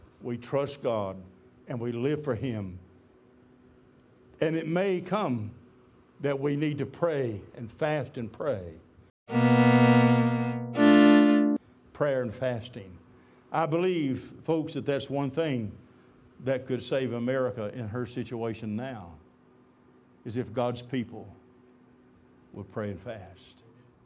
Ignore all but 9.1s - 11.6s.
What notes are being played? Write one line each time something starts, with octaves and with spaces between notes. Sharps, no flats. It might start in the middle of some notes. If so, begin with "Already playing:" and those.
B2 A#3 B3
A3 D4 F4